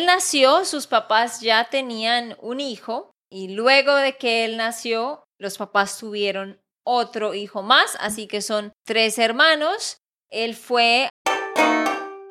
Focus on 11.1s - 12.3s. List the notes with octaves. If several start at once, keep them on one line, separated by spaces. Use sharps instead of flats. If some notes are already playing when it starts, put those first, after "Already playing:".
G4 A4
A3 A#3 D#4 F#4
G4